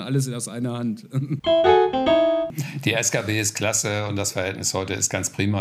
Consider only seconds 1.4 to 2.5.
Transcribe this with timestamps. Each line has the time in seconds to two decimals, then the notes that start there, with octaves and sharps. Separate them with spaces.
1.44 E4 C6
1.64 F#4 G#4 A4 F#5 G#5
1.93 C4
2.06 D#4 E4 C#5